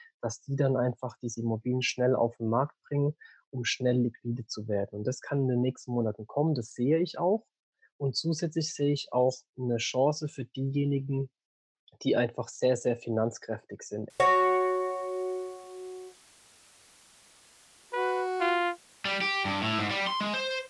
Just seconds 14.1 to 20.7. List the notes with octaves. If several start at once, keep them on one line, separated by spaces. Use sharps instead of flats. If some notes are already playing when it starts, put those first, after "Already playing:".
F#4 C#5
F#4 B4
F4
G3
G4
G2
A2
G#2
G3
C6
G#3
C5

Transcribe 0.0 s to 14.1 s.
dass die dann einfach diese Immobilien schnell auf den Markt bringen, um schnell liquide zu werden. Und das kann in den nächsten Monaten kommen, das sehe ich auch. Und zusätzlich sehe ich auch eine Chance für diejenigen, die einfach sehr, sehr finanzkräftig sind.